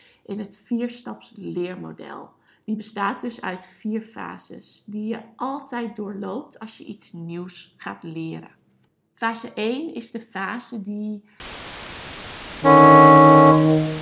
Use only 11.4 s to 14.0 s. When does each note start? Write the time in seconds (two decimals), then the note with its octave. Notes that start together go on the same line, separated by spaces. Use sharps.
12.64 D3 D#3 C#4